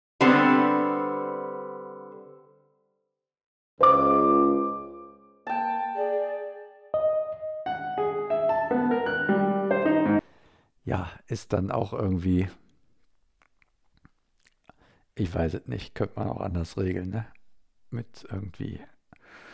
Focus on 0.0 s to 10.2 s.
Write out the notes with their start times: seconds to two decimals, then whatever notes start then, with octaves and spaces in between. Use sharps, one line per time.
0.21 D3 G3 B3 C4
3.81 C#2 C5 D6
5.47 A#3 G5 A5
5.96 G#4 D5
6.94 D#5
7.66 F#5
7.98 G#4
8.30 E5
8.49 A5
8.71 B3
8.91 A#4
9.06 F#6
9.29 G3
9.71 C5
9.86 D#4
10.06 G#2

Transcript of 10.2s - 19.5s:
ja, ist dann auch irgendwie, ich weiß es nicht, könnte man auch anders regeln, ne? Mit irgendwie